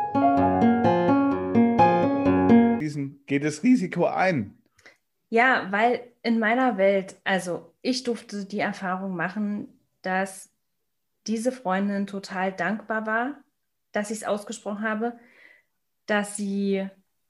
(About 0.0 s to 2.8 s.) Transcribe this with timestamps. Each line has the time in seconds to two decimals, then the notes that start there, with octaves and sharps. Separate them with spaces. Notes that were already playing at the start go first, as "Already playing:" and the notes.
Already playing: G#5
0.15 C#4
0.22 F5
0.37 F#2 G#5
0.54 F#5
0.61 A#3
0.84 F3 G#5
1.08 C#4
1.31 F#2
1.55 A#3
1.79 F3 G#5
2.02 C#4
2.26 F#2
2.49 A#3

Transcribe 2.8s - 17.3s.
diesem, geht das Risiko ein? Ja, weil in meiner Welt, also ich durfte die Erfahrung machen, dass diese Freundin total dankbar war, dass ich es ausgesprochen habe, dass sie,